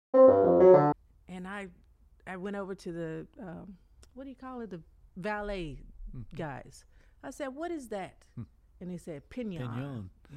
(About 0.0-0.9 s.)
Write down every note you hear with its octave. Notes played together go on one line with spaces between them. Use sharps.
C4
G2
F2
F#3
D3